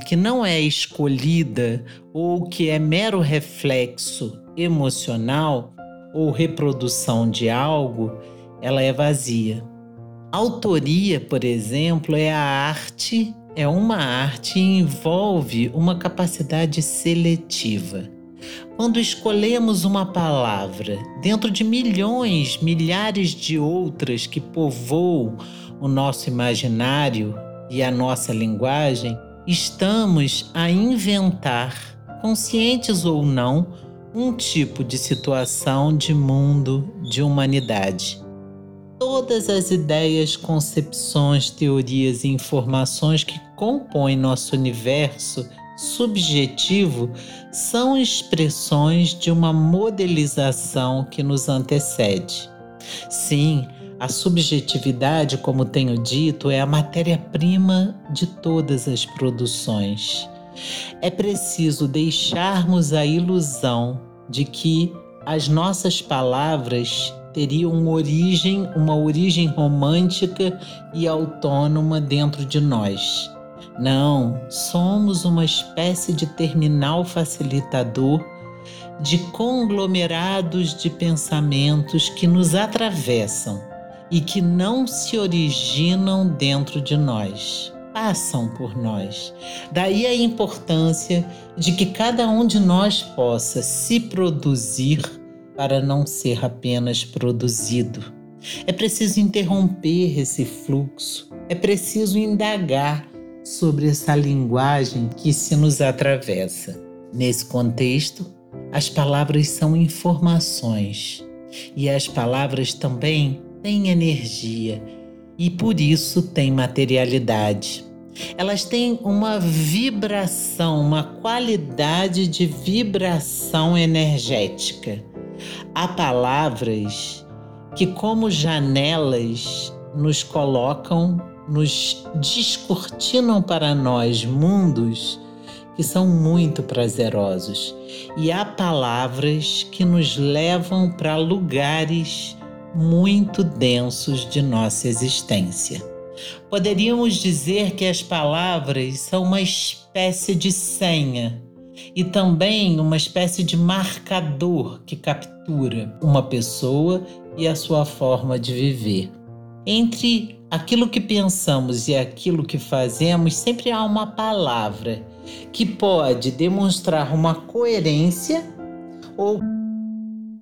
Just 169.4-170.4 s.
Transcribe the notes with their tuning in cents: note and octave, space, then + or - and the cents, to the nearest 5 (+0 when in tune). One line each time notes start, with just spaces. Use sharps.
A3 -5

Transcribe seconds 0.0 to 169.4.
que não é escolhida ou que é mero reflexo emocional ou reprodução de algo, ela é vazia. Autoria, por exemplo, é a arte, é uma arte e envolve uma capacidade seletiva. Quando escolhemos uma palavra dentro de milhões, milhares de outras que povoam o nosso imaginário e a nossa linguagem, estamos a inventar, conscientes ou não, um tipo de situação de mundo, de humanidade. Todas as ideias, concepções, teorias e informações que compõem nosso universo subjetivo são expressões de uma modelização que nos antecede. Sim, a subjetividade, como tenho dito, é a matéria-prima de todas as produções. É preciso deixarmos a ilusão de que as nossas palavras teriam origem, uma origem romântica e autônoma dentro de nós. Não, somos uma espécie de terminal facilitador de conglomerados de pensamentos que nos atravessam e que não se originam dentro de nós, passam por nós. Daí a importância de que cada um de nós possa se produzir para não ser apenas produzido. É preciso interromper esse fluxo, é preciso indagar sobre essa linguagem que se nos atravessa. Nesse contexto, as palavras são informações e as palavras também têm energia e por isso têm materialidade. Elas têm uma vibração, uma qualidade de vibração energética. Há palavras que, como janelas, nos colocam nos descortinam para nós mundos que são muito prazerosos e há palavras que nos levam para lugares muito densos de nossa existência. Poderíamos dizer que as palavras são uma espécie de senha e também uma espécie de marcador que captura uma pessoa e a sua forma de viver. Entre aquilo que pensamos e aquilo que fazemos, sempre há uma palavra que pode demonstrar uma coerência ou